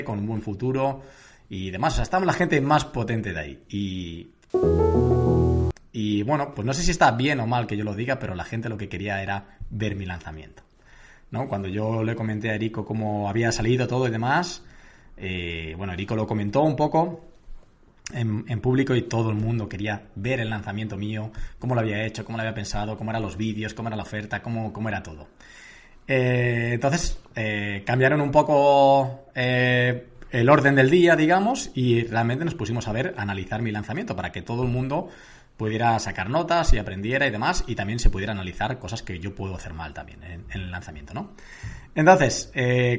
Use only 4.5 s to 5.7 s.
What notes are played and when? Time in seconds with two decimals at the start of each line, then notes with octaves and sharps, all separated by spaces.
4.54 F#4
4.63 E2 G#4
4.79 A4
4.94 B2 F#4
5.11 F#4
5.26 E2